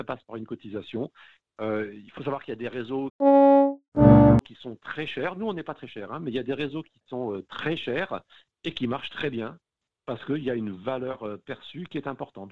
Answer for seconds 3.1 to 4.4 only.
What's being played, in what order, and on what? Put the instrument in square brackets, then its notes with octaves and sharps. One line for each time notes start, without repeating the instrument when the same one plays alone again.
[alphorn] C#4
[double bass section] C#2 A#2 [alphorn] D4